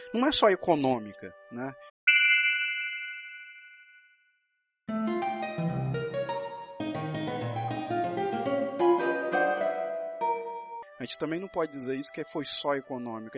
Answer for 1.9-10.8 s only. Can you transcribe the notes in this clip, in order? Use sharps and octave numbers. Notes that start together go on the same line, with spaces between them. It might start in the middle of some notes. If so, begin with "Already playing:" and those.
F#6 C7 D7 E7 F#7
A3
F4
G5
D#5
E3
C2
A#4
C#5
A#5
D#4
D#3
D#4
B3
A#2
G5
D#4
F4
F3
G4
A#3
C#4
F4 G#5 B5
C#4 G4 B4 D#5
D4 G#4 C5 F#5
B4 E5
A#4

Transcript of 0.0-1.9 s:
Não é só econômica, né?